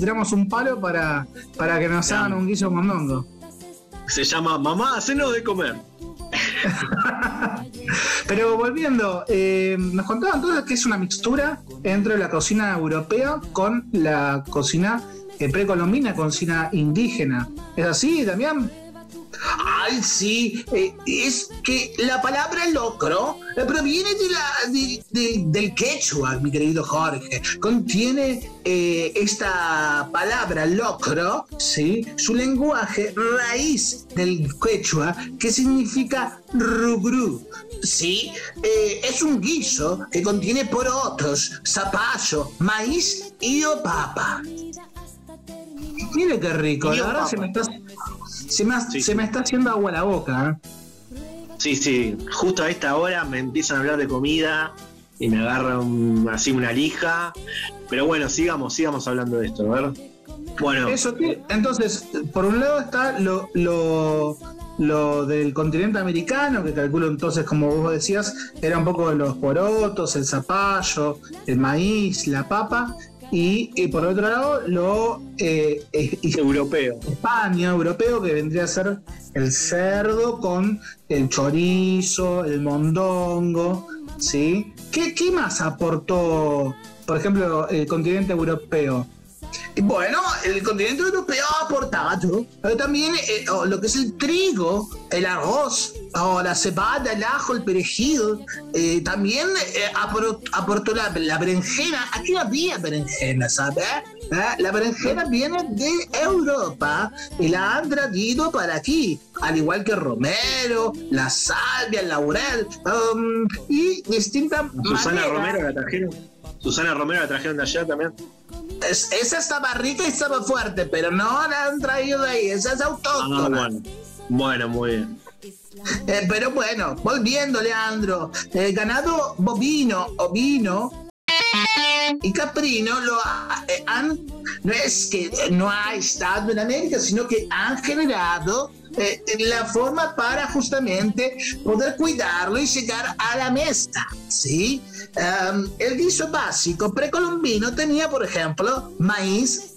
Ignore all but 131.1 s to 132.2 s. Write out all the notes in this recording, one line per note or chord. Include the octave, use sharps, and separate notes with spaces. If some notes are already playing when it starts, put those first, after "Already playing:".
E4
A#4
G#3
A4
D4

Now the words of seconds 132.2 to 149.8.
y caprino lo ha- eh, han, no es que eh, no ha estado en América, sino que han generado eh, la forma para justamente poder cuidarlo y llegar a la mesa, ¿sí? Um, el guiso básico precolombino tenía, por ejemplo, maíz,